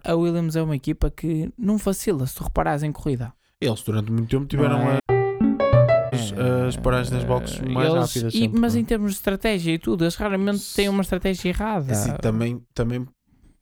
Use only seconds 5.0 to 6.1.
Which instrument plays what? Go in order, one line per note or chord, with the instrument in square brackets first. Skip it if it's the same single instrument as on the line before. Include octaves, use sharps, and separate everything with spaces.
[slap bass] B2 [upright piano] G4
[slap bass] A3 C#4
[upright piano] C#5
[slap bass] B2 [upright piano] D5
[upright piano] E5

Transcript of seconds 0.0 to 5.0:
A Williams é uma equipa que não vacila, se tu reparares em corrida. Eles durante muito tempo tiveram é?